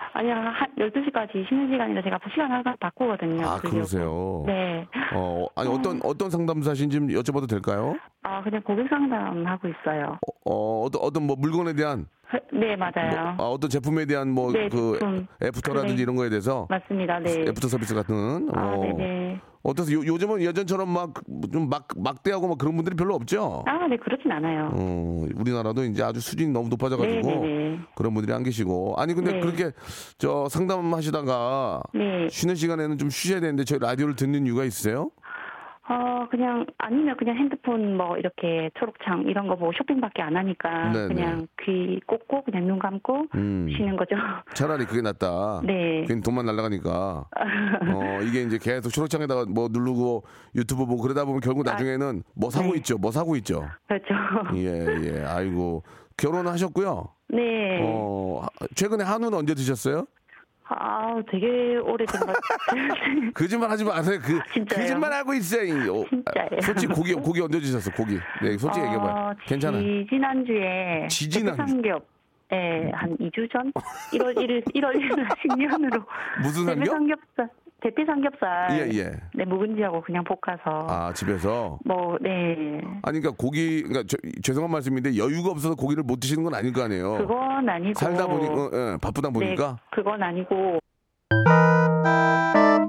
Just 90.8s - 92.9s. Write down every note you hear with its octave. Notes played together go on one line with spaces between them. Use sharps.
A2 G6
E3 A#4 B4 D#5
E4 G5
G#3 D#4 A4 D5 E5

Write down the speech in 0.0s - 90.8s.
아니요, 한 12시까지 쉬는 시간이라 제가 시간 항상 바꾸거든요. 아. 그러세요? 네. 어, 아니, 어떤, 어떤 상담사신지 좀 여쭤봐도 될까요? 아, 그냥 고객 상담하고 있어요. 어, 어떤, 어떤 뭐 물건에 대한, 네, 맞아요. 아, 어떤 제품에 대한 뭐, 네, 그, 제품. 애프터라든지 네. 이런 거에 대해서. 맞습니다. 네. 애프터 서비스 같은. 아, 어. 네네. 어떠세요? 요, 요즘은 예전처럼 막, 좀 막, 막대하고 막 그런 분들이 별로 없죠? 아, 네, 그렇진 않아요. 어, 우리나라도 이제 아주 수준이 너무 높아져가지고 네네네. 그런 분들이 안 계시고 아니 근데 네. 그렇게 저 상담하시다가 네. 쉬는 시간에는 좀 쉬셔야 되는데 저희 라디오를 듣는 이유가 있으세요? 어, 그냥, 아니면 그냥 핸드폰 뭐, 이렇게 초록창 이런 거 보고 쇼핑밖에 안 하니까. 네네. 그냥 귀 꽂고, 그냥 눈 감고 음. 쉬는 거죠. 차라리 그게 낫다. 네. 괜히 돈만 날라가니까. 어 이게 이제 계속 초록창에다가 뭐 누르고 유튜브 보고 그러다 보면 결국 나중에는 뭐 사고 네. 있죠. 뭐 사고 있죠. 그렇죠. 예 예. 아이고 결혼하셨고요. 네. 어 최근에 한우는 언제 드셨어요? 아, 되게 오래된 것 같아요. 거짓말 하지 마세요. 그 진짜요? 거짓말 하고 있어요. 어, 진짜예요. 아, 솔직히 고기 고기 드셨어? 고기. 네, 솔직히 얘기해 봐요. 어, 괜찮아. 지지난주에. 지지난주. 삼겹. 예, 한 2주 전? 1월 1일, 1월 1일 식년으로. 무슨 삼겹? 삼겹살. 대패 삼겹살. 예, 예. 네, 묵은지하고 그냥 볶아서. 아, 집에서 뭐, 네. 아니 그러니까 고기 그러니까 저- 죄송한 말씀인데 여유가 없어서 고기를 못 드시는 건 아닐 거 아니에요. 그건 아니고. 살다 보니 어, 예, 바쁘다 보니까 네, 그건 아니고.